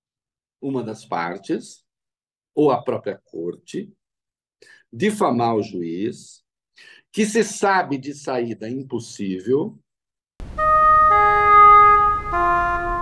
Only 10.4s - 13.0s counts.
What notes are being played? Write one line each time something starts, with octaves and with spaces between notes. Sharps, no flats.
D#5
G#4
F4